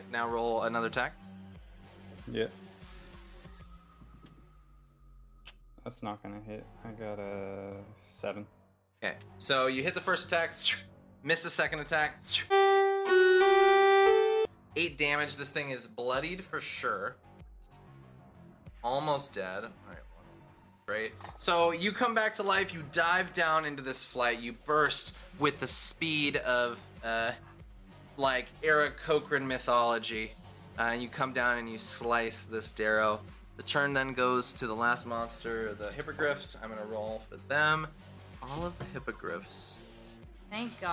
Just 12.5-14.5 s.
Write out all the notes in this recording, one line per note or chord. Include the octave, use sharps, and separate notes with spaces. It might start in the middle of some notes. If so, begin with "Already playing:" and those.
Already playing: G4
F#4
G4
A4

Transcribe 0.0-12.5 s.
Now roll another attack. Yeah. That's not gonna hit. I got a seven. Okay, so you hit the first attack, miss the second attack,